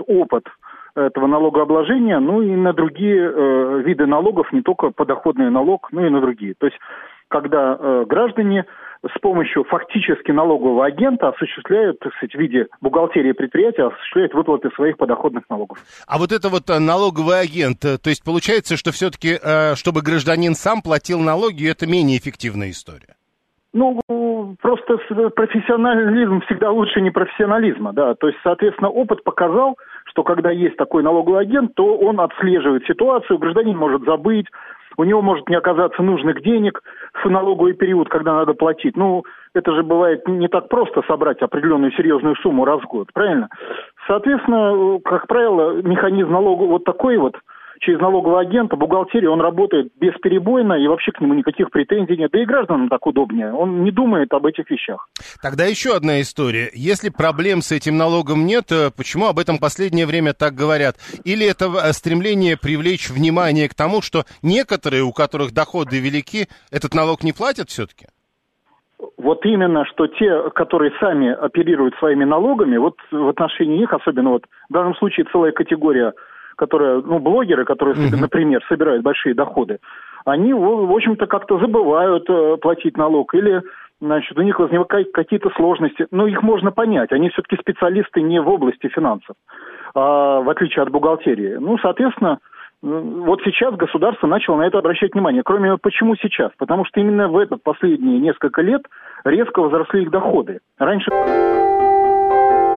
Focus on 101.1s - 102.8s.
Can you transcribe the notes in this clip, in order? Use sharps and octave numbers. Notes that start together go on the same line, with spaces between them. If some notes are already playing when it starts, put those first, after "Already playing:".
Already playing: G4 A4 C5 D5
G4
F4 A4
G4
G4
G4
G4 C5
F4 A4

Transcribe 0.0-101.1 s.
опыт этого налогообложения, ну и на другие э, виды налогов, не только подоходный налог, но и на другие. То есть, когда э, граждане с помощью фактически налогового агента осуществляют, так сказать, в виде бухгалтерии предприятия, осуществляют выплаты своих подоходных налогов. А вот это вот э, налоговый агент, э, то есть получается, что все-таки, чтобы гражданин сам платил налоги, это менее эффективная история. Ну, просто профессионализм всегда лучше непрофессионализма, да. То есть, соответственно, опыт показал, что когда есть такой налоговый агент, то он отслеживает ситуацию, гражданин может забыть, у него может не оказаться нужных денег в налоговый период, когда надо платить. Ну, это же бывает не так просто собрать определенную серьезную сумму раз в год, правильно? Соответственно, э, как правило, механизм налога вот такой вот, через налогового агента, бухгалтерия, он работает бесперебойно, и вообще к нему никаких претензий нет. Да и гражданам так удобнее. Он не думает об этих вещах. Тогда еще одна история. Если проблем с этим налогом нет, э, почему об этом последнее время так говорят? Или это э, стремление привлечь внимание к тому, что некоторые, у которых доходы велики, этот налог не платят все-таки? Вот именно, что те, которые сами оперируют своими налогами, вот в отношении них, особенно вот в данном случае целая категория, которая, ну, блогеры, которые, uh-huh. например, собирают большие доходы, они, в общем-то, как-то забывают э, платить налог или значит, у них возникают какие-то сложности. Но их можно понять. Они все-таки специалисты не в области финансов, а, в отличие от бухгалтерии. Ну, соответственно, вот сейчас государство начало на это обращать внимание. Кроме почему сейчас? Потому что именно в этот последние несколько лет резко возросли их доходы. Раньше